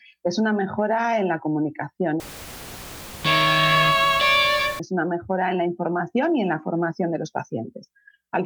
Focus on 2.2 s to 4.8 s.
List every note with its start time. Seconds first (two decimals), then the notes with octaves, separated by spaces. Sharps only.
3.26 D#3 C#5 E5
4.21 C#5 D5